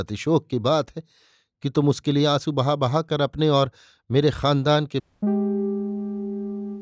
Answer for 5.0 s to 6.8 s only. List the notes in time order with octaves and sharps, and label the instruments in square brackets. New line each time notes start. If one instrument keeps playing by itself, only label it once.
[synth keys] G#3 G4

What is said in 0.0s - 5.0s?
अतिशोक की बात है कि तुम उसके लिए आँसू बहा बहा कर अपने और मेरे खानदान के